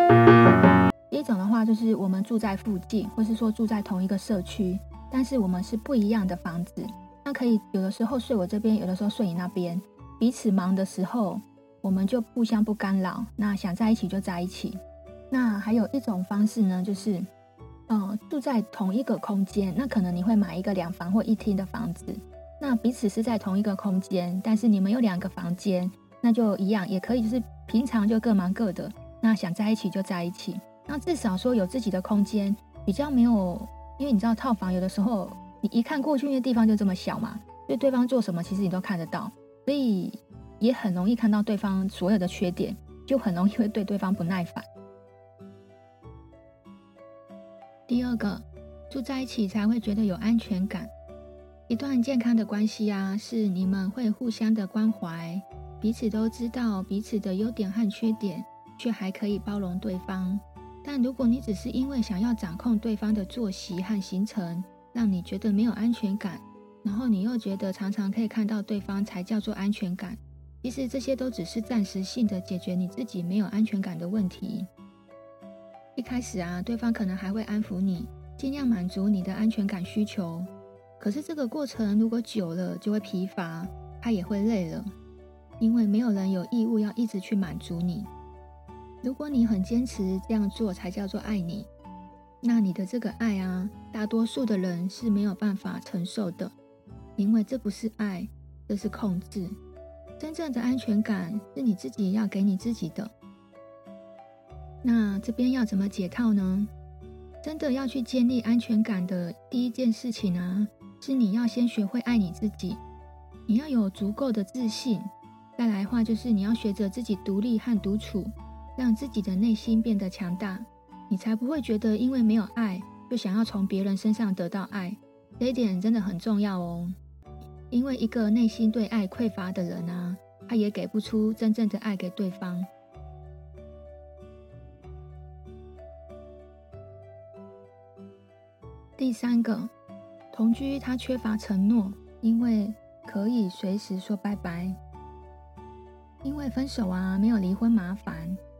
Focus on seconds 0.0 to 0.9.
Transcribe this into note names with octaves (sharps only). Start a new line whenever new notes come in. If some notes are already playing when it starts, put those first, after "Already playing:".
Already playing: F4
A#2
A#2
F#2
F#2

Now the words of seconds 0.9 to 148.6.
第一种的话，就是我们住在附近，或是说住在同一个社区，但是我们是不一样的房子。那可以有的时候睡我这边，有的时候睡你那边。彼此忙的时候，我们就互相不干扰。那想在一起就在一起。那还有一种方式呢，就是，呃，住在同一个空间。那可能你会买一个两房或一厅的房子。那彼此是在同一个空间，但是你们有两个房间，那就一样也可以，就是平常就各忙各的。那想在一起就在一起。那至少说有自己的空间，比较没有，因为你知道套房有的时候。你一看过去，因为地方就这么小嘛，所以对方做什么，其实你都看得到，所以也很容易看到对方所有的缺点，就很容易会对对方不耐烦。第二个，住在一起才会觉得有安全感。一段健康的关系啊，是你们会互相的关怀，彼此都知道彼此的优点和缺点，却还可以包容对方。但如果你只是因为想要掌控对方的作息和行程，让你觉得没有安全感，然后你又觉得常常可以看到对方才叫做安全感。其实这些都只是暂时性的解决你自己没有安全感的问题。一开始啊，对方可能还会安抚你，尽量满足你的安全感需求。可是这个过程如果久了，就会疲乏，他也会累了，因为没有人有义务要一直去满足你。如果你很坚持这样做才叫做爱你。那你的这个爱啊，大多数的人是没有办法承受的，因为这不是爱，这是控制。真正的安全感是你自己要给你自己的。那这边要怎么解套呢？真的要去建立安全感的第一件事情啊，是你要先学会爱你自己，你要有足够的自信。再来的话，就是你要学着自己独立和独处，让自己的内心变得强大。你才不会觉得因为没有爱，就想要从别人身上得到爱，这一点真的很重要哦。因为一个内心对爱匮乏的人啊，他也给不出真正的爱给对方。第三个，同居他缺乏承诺，因为可以随时说拜拜。因为分手啊，没有离婚麻烦。